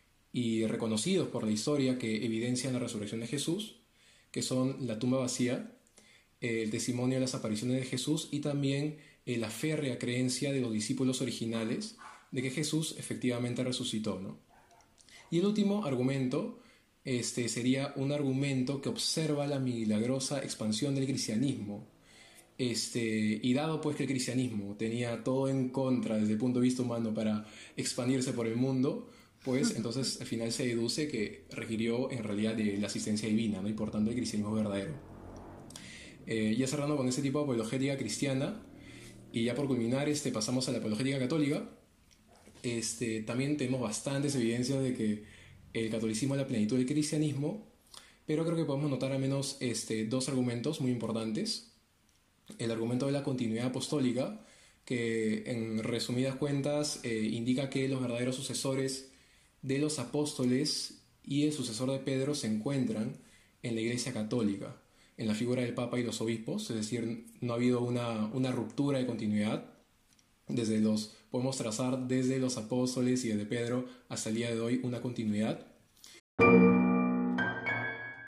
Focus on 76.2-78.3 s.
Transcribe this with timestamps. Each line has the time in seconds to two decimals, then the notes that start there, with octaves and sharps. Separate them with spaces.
76.39 B1 A#4 D6 D7
77.38 G6
77.66 G#6 C#7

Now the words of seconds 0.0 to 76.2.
y reconocidos por la historia que evidencian la resurrección de Jesús, que son la tumba vacía, el testimonio de las apariciones de Jesús y también eh, la férrea creencia de los discípulos originales de que Jesús efectivamente resucitó. ¿no? Y el último argumento este, sería un argumento que observa la milagrosa expansión del cristianismo. Este, y dado pues que el cristianismo tenía todo en contra desde el punto de vista humano para expandirse por el mundo, pues entonces al final se deduce que requirió en realidad de la asistencia divina, ¿no? y por tanto el cristianismo verdadero. Eh, ya cerrando con ese tipo de apologética cristiana, y ya por culminar este, pasamos a la apologética católica, este, también tenemos bastantes evidencias de que el catolicismo es la plenitud del cristianismo, pero creo que podemos notar al menos este, dos argumentos muy importantes. El argumento de la continuidad apostólica, que en resumidas cuentas eh, indica que los verdaderos sucesores de los apóstoles y el sucesor de Pedro se encuentran en la Iglesia Católica, en la figura del Papa y los obispos, es decir, no ha habido una, una ruptura de continuidad, desde los, trazar desde los apóstoles y desde Pedro hasta el día de hoy una continuidad.